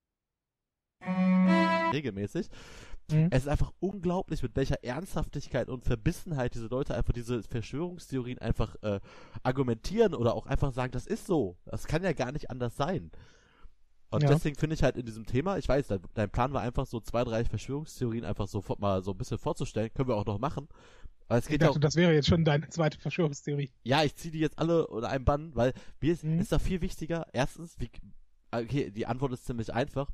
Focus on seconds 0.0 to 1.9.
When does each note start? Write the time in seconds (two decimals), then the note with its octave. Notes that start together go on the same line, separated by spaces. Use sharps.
1.03 F#3
1.46 E4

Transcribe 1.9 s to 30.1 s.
regelmäßig. Mhm. Es ist einfach unglaublich, mit welcher Ernsthaftigkeit und Verbissenheit diese Leute einfach diese Verschwörungstheorien einfach äh, argumentieren oder auch einfach sagen, das ist so. Das kann ja gar nicht anders sein. Und ja. deswegen finde ich halt in diesem Thema, ich weiß, dein Plan war einfach so zwei, drei Verschwörungstheorien einfach so mal so ein bisschen vorzustellen, können wir auch noch machen. Aber es geht ich dachte, auch, das wäre jetzt schon deine zweite Verschwörungstheorie. Ja, ich ziehe die jetzt alle unter einem Bann, weil mir ist, mhm. ist da viel wichtiger. Erstens, wie, okay, die Antwort ist ziemlich einfach.